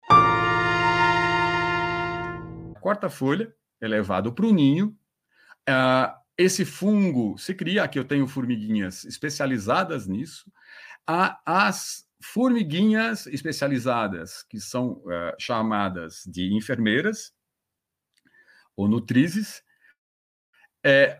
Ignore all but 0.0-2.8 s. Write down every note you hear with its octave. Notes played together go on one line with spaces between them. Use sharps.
E1 A1 F4 A#5 D6